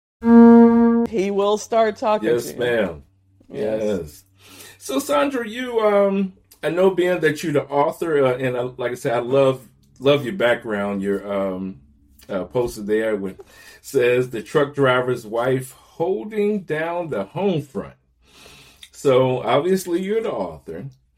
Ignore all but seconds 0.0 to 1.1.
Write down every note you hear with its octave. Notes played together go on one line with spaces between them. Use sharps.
A#3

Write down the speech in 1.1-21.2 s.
He will start talking. Yes, ma'am. Yes. yes. So Saundra, you um, I know being that you're the author, uh, and uh, like I said, I love love your background. Your um, uh, posted there with says the truck driver's wife holding down the home front. So obviously you're the author,